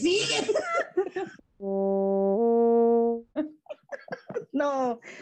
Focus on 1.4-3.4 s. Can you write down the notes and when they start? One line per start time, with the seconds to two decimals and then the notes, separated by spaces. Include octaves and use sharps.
1.63 G3
2.38 A#3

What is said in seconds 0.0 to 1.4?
sigue.